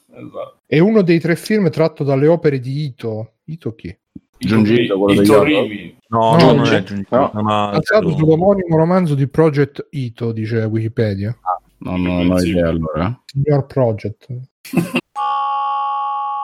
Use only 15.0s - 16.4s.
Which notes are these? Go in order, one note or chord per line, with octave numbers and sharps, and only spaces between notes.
G#5 C#6 D6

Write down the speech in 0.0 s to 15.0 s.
Esatto. È uno dei tre film tratto dalle opere di Ito. Ito chi? Giungito, quello I degli Torrimi. No, No, no, non c'è- è giungito. no. non ha- Basato sull'omonimo romanzo di Project Ito, dice Wikipedia. No, no, non ho idea allora. Signor Project.